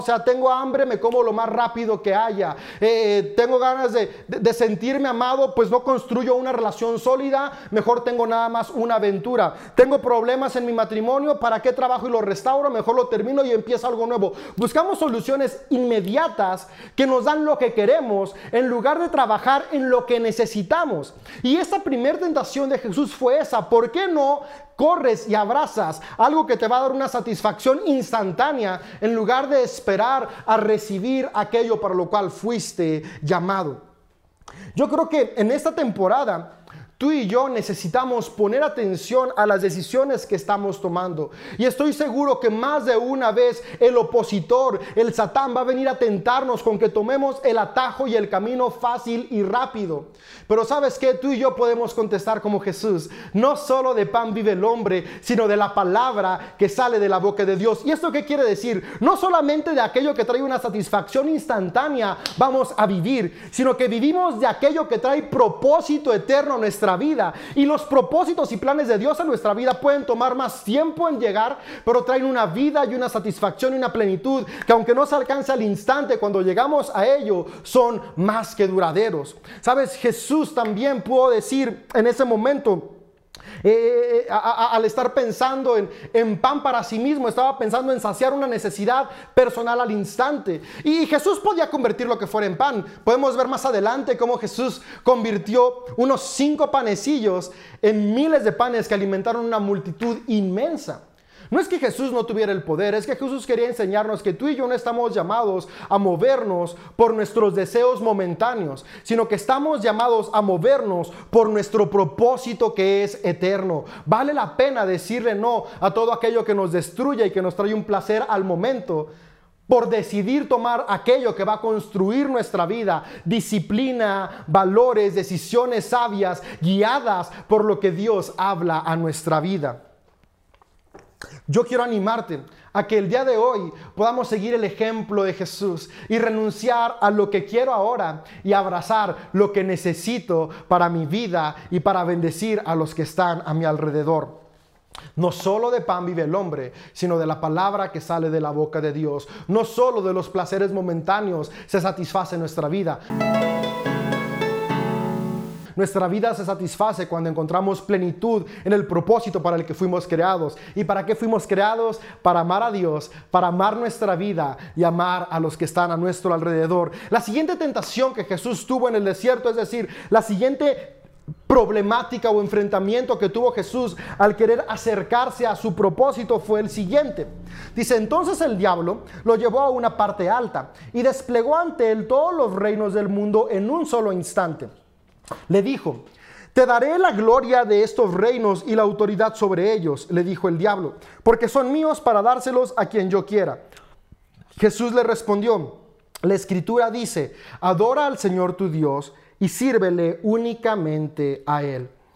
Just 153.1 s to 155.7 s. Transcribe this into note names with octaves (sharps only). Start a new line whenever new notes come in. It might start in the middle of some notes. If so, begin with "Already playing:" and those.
Already playing: E2 C#3 F#3 A3 C#4
E5
C#5
B4
B4
E2 C#3 F#3 A3 C#4 C#5
C#5
A4
E2 C#3 F#3 A3 C#4 A4